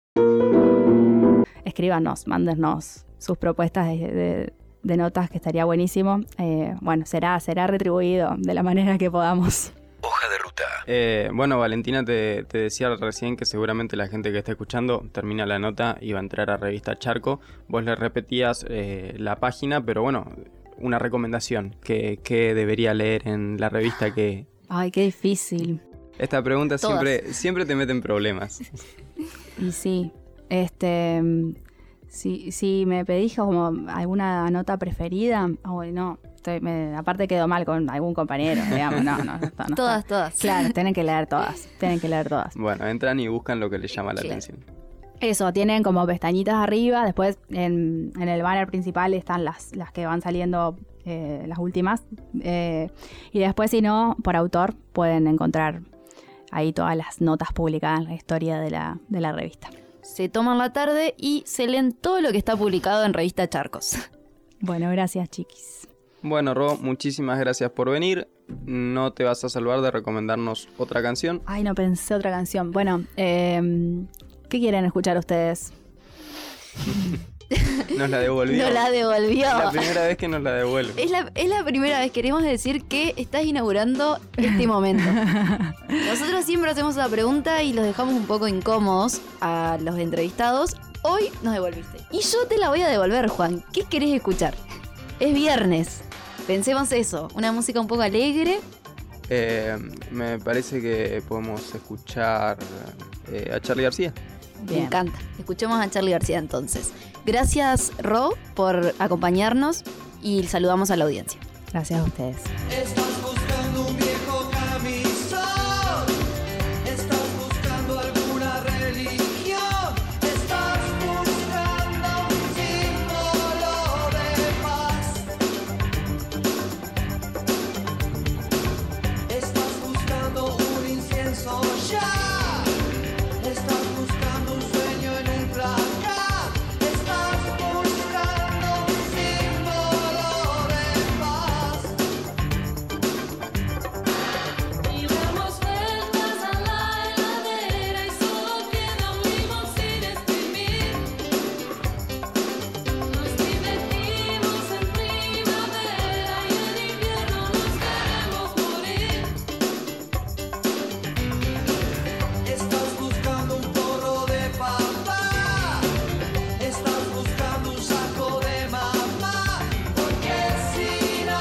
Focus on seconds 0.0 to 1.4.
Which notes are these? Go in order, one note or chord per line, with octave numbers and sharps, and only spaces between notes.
A#2 A#4
B4
G3 B3 E4
B4
A#2
G3 B3 E4